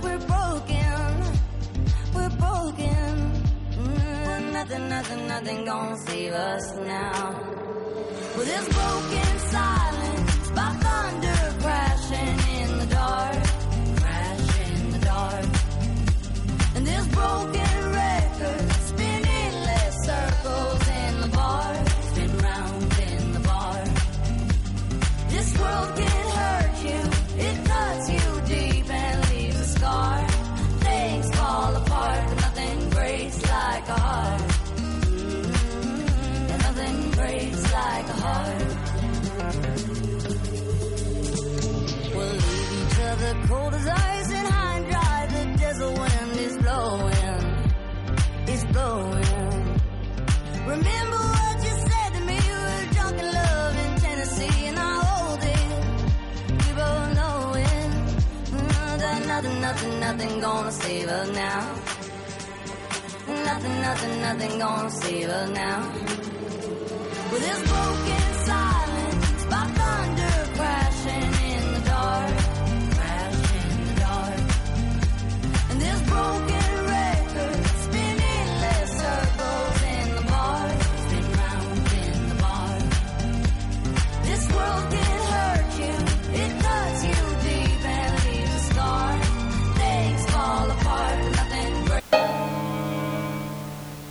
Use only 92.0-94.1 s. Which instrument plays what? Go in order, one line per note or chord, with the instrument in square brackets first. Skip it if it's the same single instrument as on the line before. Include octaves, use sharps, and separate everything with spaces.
[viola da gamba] G#2 D3 G#3 [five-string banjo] D#5 G#5 A5